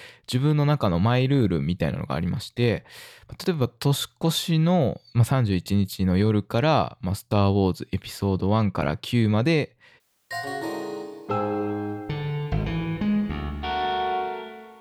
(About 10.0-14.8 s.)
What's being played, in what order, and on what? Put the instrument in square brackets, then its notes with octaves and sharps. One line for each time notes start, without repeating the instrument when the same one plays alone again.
[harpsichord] C5 F5 F#5 [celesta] A#6
[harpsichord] C#3 F#4
[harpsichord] D3 D#3 G#3 [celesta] E4
[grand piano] G#2 G#4 C5 G5 G#5 E6
[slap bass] D3
G#1
E3
G#3
D2
[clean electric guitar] A3 A#4 [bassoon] F#4